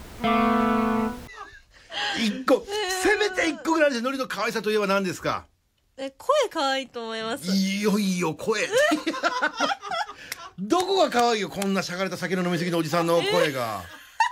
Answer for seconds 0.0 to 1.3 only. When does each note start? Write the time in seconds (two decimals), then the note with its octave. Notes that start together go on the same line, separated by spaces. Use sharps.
0.24 A3 B3 F5 D6